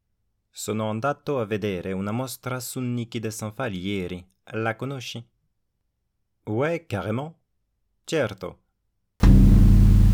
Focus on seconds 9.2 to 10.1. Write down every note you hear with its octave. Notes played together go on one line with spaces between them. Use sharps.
F1 G2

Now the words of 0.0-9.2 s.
Sono andato a vedere una mostra su Niki de Saint-Phal ieri. La conosci? Ouais, carrément. Certo.